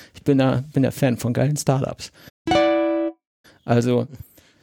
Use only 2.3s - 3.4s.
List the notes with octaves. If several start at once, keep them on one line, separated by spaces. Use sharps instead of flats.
E4 D5 F#5